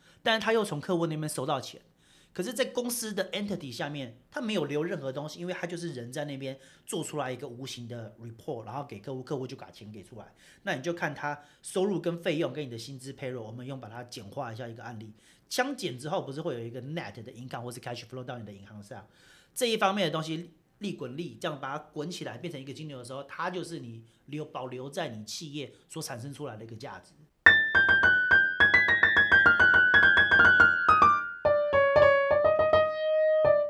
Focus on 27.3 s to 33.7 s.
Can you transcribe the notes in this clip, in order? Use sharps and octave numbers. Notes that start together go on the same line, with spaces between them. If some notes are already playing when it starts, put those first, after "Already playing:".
A6
G6
G6
F#6
G6
G#6
B6
A#6
A6
G#6
G6
F6
F#6
F#6
G#6
G6
G#6
G6
F6
F#6
F6
D#6
D6
D5
C#5
D5
C#5
D5
D#5
D#5
D#5
D5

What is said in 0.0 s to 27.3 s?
但是他又从客户那边收到钱，可是，在公司的 entity 下面，他没有留任何东西，因为他就是人在那边做出来一个无形的 report，然后给客户，客户就把钱给出来。那你就看他收入跟费用跟你的薪资 payroll，我们用把它简化一下一个案例，相减之后不是会有一个 net 的 income 或是 cash flow 到你的银行上，这一方面的东西。利滚利，这样把它滚起来变成一个金流的时候，它就是你留保留在你企业所产生出来的一个价值，